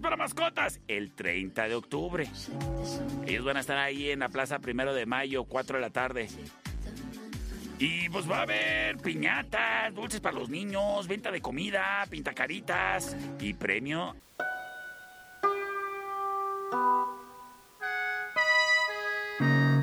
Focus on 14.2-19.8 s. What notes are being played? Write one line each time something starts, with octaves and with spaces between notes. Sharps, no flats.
F#5
G4
B3
G#4 F#5
D#5 B5
G#4
C#3 A#3 D#4 A#5